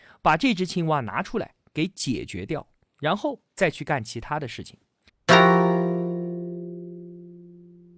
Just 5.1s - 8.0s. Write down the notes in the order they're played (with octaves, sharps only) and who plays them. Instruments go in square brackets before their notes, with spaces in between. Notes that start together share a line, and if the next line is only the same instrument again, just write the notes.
[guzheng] F3 E4 F#4 G4 A#4 A#5